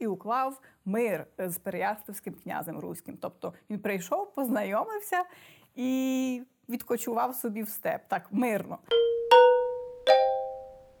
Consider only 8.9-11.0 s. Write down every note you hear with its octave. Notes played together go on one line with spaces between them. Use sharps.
A#4
B4 A#5 F#6
C5 D#5 G5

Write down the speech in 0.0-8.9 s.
і уклав мир з Переяславським князем Руським. Тобто він прийшов, познайомився і відкочував собі в степ так мирно.